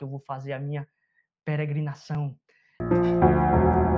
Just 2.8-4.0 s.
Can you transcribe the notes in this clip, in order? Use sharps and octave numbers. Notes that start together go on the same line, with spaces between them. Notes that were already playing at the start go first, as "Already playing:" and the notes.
Already playing: A#1
F3
D2
E1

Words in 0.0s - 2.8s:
eu vou fazer a minha peregrinação.